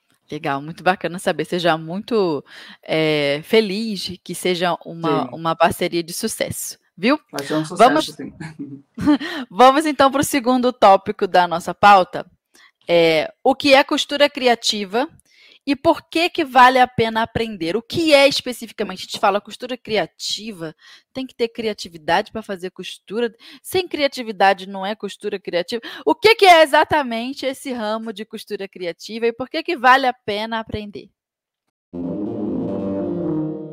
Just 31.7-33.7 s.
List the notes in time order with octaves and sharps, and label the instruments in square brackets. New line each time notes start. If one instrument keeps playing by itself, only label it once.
[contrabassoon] F2
G2
G#2
A#2
G#2
F2
A#2
G2
G2
F3
D#3